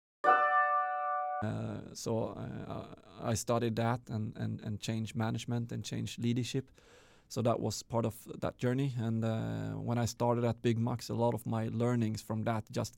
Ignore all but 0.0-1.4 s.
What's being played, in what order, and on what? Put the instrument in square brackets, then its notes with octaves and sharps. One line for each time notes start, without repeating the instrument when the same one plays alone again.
[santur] D5 F#5 E6